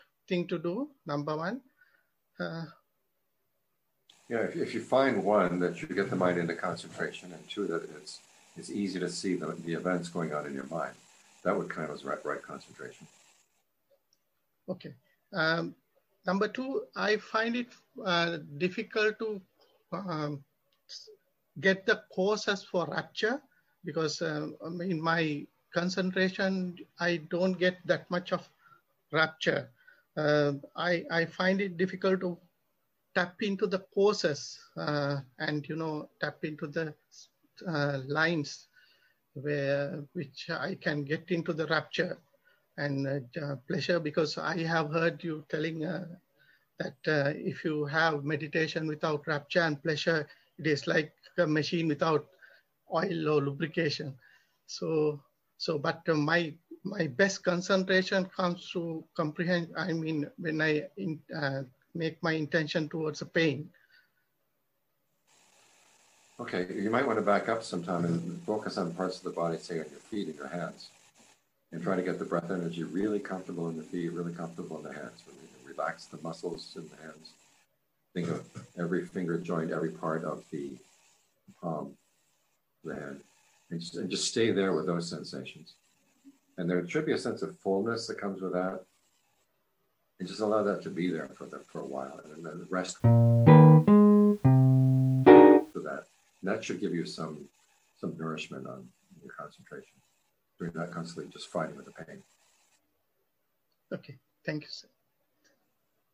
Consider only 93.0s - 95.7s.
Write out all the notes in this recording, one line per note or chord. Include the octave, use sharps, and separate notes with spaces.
A#2
D#3 A#3 B4
G#3
C3
D4 D#4 F#4 G#4 A#4